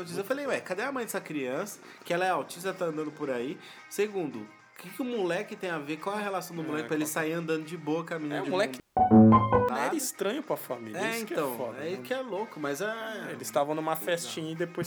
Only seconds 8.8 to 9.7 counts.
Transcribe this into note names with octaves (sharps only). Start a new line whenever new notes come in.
F#5
A2
C6
B4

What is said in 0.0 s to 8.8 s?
notícia. Eu falei, ué, cadê a mãe dessa criança? Que ela é autista, tá andando por aí. Segundo, o que, que o moleque tem a ver? Qual é a relação do moleque pra ele sair andando de boa, caminhando É, o moleque